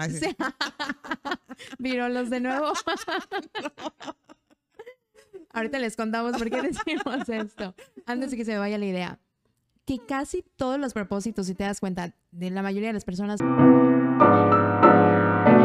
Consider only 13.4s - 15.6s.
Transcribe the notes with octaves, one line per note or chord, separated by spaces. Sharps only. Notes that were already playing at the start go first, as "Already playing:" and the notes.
Already playing: C3 E3 B3 D6
C3 E3 B3
G#2 F3 B3 D4 D6
E6
G#2 F3 B3 D4 E6
B2 A3 D4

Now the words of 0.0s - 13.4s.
así. Sí. Virolos de nuevo. Ahorita les contamos por qué decimos esto. Antes de que se me vaya la idea. Que casi todos los propósitos, si te das cuenta, de la mayoría de las personas